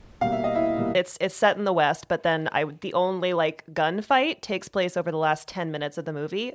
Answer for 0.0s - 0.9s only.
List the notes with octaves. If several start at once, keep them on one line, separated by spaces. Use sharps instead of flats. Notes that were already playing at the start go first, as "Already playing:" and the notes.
B2 G3 A#3 F5
E5
D#5
E4 E5
B2 G3 A#3